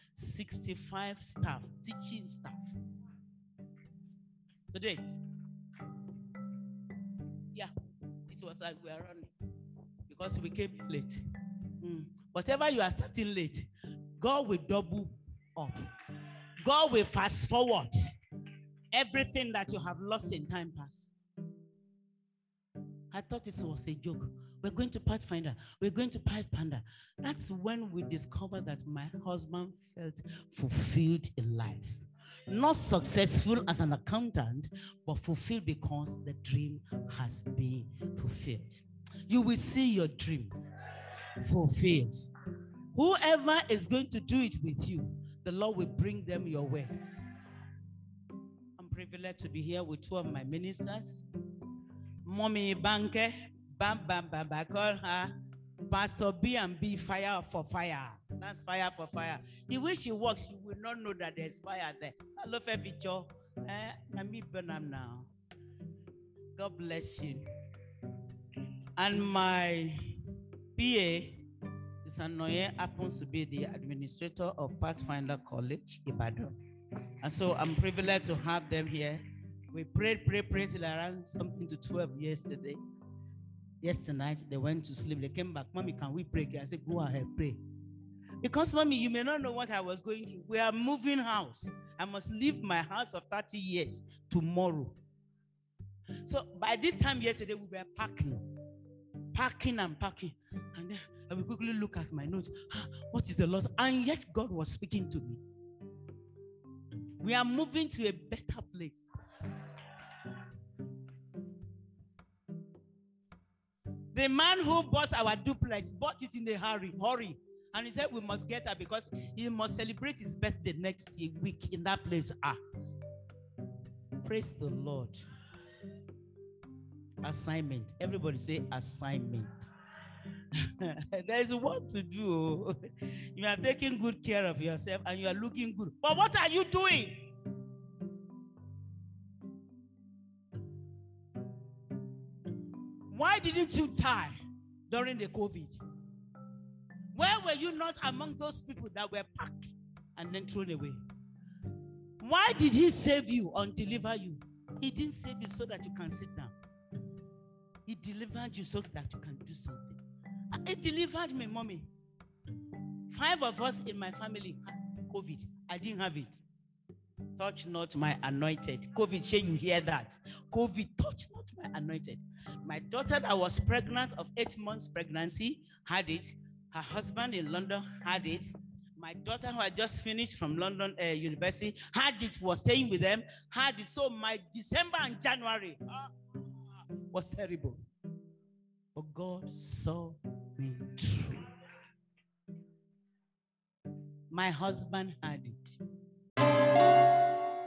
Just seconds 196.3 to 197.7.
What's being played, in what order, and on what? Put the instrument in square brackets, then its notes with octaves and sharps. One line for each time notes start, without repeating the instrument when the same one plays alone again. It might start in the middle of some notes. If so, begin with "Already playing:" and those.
[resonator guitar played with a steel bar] C3 G#3 D4
F#4 F5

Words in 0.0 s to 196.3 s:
65 staff, teaching staff. The date. Yeah, it was like we are running because we came late. Mm. Whatever you are starting late, God will double up. God will fast forward everything that you have lost in time past. I thought this was a joke. We're going to Pathfinder. We're going to Pathfinder. That's when we discovered that my husband felt fulfilled in life. Not successful as an accountant, but fulfilled because the dream has been fulfilled. You will see your dreams fulfilled. Whoever is going to do it with you, the Lord will bring them your way. I'm privileged to be here with two of my ministers. Mommy Banke, bam, bam, bam, I call her Pastor B and B, fire for fire. That's fire for fire. The way she walks, you will not know that there's fire there. I love every. Eh, I'm me Burnham now. God bless you. And my PA is Anoye happens to be the administrator of Pathfinder College, Ibadan. And so I'm privileged to have them here. We prayed, prayed, prayed till around something to 12 yesterday. Yesterday night, they went to sleep. They came back. Mommy, can we pray? I said, Go ahead, pray. Because, mommy, you may not know what I was going through. We are moving house. I must leave my house of 30 years tomorrow. So by this time yesterday, we were packing, packing and packing. And then I will quickly look at my notes. What is the loss? And yet God was speaking to me. We are moving to a better place. The man who bought our duplex bought it in a hurry, hurry. And he said we must get her because he must celebrate his birthday next week in that place. Ah. Praise the Lord. Assignment. Everybody say assignment. there is work to do. You are taking good care of yourself and you are looking good. But what are you doing? Why didn't you die during the COVID? Why were you not among those people that were packed and then thrown away? Why did he save you and deliver you? He didn't save you so that you can sit down. He delivered you so that you can do something. Ah, he delivered me, mommy. Five of us in my family had COVID. I didn't have it. Touch not my anointed. COVID, say you hear that. COVID, touch not my anointed. My daughter that was pregnant of eight months pregnancy had it. Her husband in London had it. My daughter who had just finished from London uh, University had it, was staying with them, had it. So my December and January uh, was terrible. But God saw me through. My husband had it.